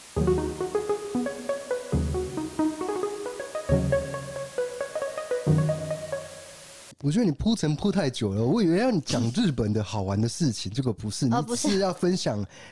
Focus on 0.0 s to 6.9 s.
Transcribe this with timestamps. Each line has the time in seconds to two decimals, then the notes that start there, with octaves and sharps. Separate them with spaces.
0.16 D#2 D#3 F#3 G#4
0.27 F#4
0.38 D#4
0.61 F#4
0.75 G#4
0.89 G#4
1.15 B3
1.26 C#5
1.49 C#5
1.71 B4
1.92 D#2 C#3 F#3 G#4
2.14 F#4
2.37 D#4
2.59 D#4
2.81 F#4
2.89 G#4
2.96 F#4
3.03 G#4
3.26 B4
3.40 C#5
3.55 D#5
3.69 D#2 C#3 F#3 C#5
3.92 C#5
4.14 C#5
4.36 C#5
4.58 B4
4.81 C#5
4.95 D#5
5.02 C#5
5.18 D#5
5.31 B4
5.47 F#2 D#3 F#3
5.58 C#5
5.69 D#5
5.91 D#5
6.12 C#5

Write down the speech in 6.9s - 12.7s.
我觉得你铺陈铺太久了。我以为要你讲日本的好玩的事情，这个不是，你不是要分享